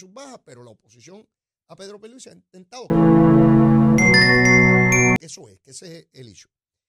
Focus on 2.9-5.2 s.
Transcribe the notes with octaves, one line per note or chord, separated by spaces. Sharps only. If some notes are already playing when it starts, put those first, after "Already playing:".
Already playing: C#3 E3 A3
B2 F#3 B3 C7
A6
A#6
C7
D7